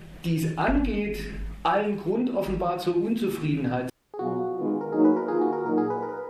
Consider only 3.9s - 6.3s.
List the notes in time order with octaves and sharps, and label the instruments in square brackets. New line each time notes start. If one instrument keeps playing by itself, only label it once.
[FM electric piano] G#4
[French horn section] B2 F#3 B3 F4 [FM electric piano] F#4
[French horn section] D#3 G#3 B3 F4
[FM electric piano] A#4
[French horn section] F#3 A#3 D#4 [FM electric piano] G#4
[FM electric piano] B4
A#4
[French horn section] D#3 A#3 F4 [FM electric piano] G#4
[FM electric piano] F#4
A#4
[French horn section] A#2 F#3 A#3 D#4 F#4 [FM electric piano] A#4
[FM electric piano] G#4
B4
A#4
B4